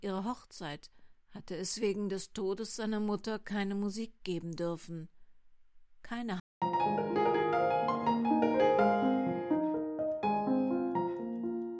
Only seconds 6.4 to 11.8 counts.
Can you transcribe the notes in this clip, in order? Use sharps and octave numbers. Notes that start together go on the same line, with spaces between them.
F3 A#5
A#5
G#5
G#3
A#4
F4
G#4
A#4
F4 G#4
F5
C5
G#5
A#3
C6
A#3 A#5
G#5
D#4
A#4
C5
G#4
G#3 F5
C4
F3
D#4
A#4
D#5
G#3 G#5
C4
F4
F3 A#5
A#3
F4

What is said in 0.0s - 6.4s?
ihrer Hochzeit hatte es wegen des Todes seiner Mutter keine Musik geben dürfen, keine